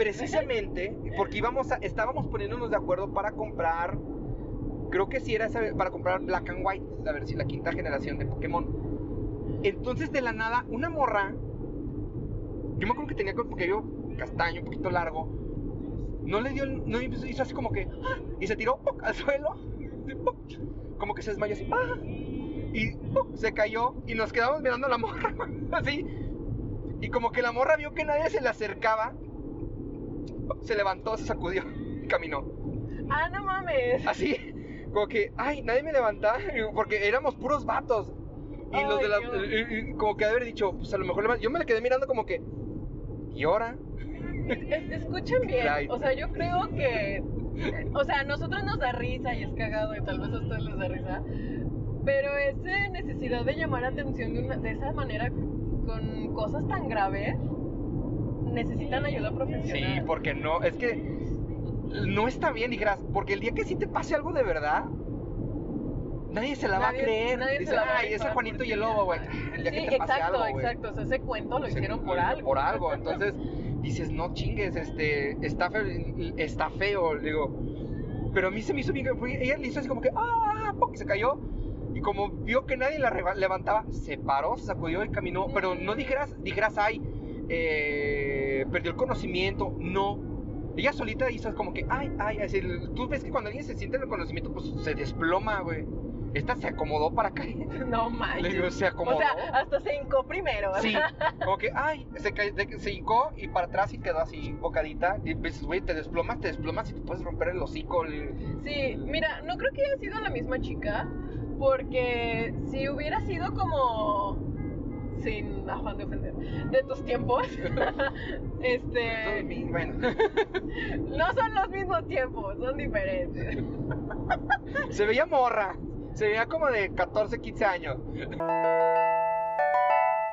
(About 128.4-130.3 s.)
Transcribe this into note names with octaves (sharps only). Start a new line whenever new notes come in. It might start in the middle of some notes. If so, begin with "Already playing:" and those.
Already playing: E3 E4
E5 A5
B4 E5
E5 A5
E5 A5
D5 F#5
F#5 B5
E5 A5